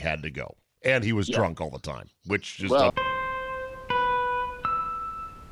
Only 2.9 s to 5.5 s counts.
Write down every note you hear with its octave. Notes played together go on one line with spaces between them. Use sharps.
C5
B4
E6